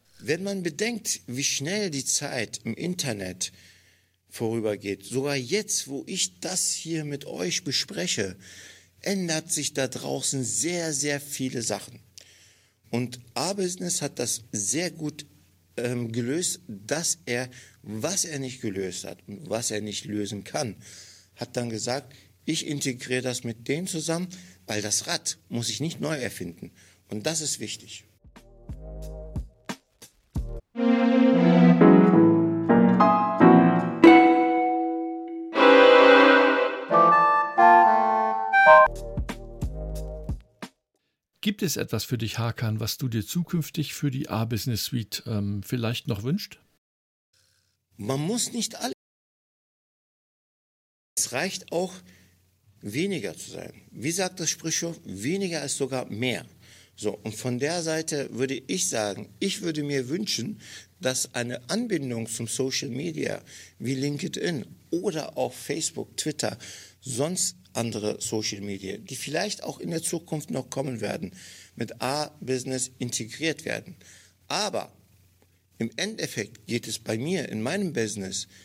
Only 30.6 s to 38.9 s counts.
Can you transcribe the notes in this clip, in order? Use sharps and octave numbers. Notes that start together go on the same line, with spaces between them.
A#3 C4
F3 B3 E4
E3 F#3 G#3 C#4
A2 E3
B1 A#2 A#4
E5 G#5 C6 D#6
A#2 E3 F3 C4 E4 F#4
E4 B4 F#5
C#4 D#4 E4 G4 B4 C5
E3 F3 A3 D5 D6
A5
A#3 F4 G5 A5
A3
G5
D#5 A#5 C6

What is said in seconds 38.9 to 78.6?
Gibt es etwas für dich, Hakan, was du dir zukünftig für die A-Business Suite ähm, vielleicht noch wünscht? Man muss nicht alles. Es reicht auch, weniger zu sein. Wie sagt das Sprichwort? Weniger ist sogar mehr. So, und von der Seite würde ich sagen, ich würde mir wünschen, dass eine Anbindung zum Social Media wie LinkedIn oder auch Facebook, Twitter, sonst andere Social Media, die vielleicht auch in der Zukunft noch kommen werden, mit A-Business integriert werden. Aber im Endeffekt geht es bei mir in meinem Business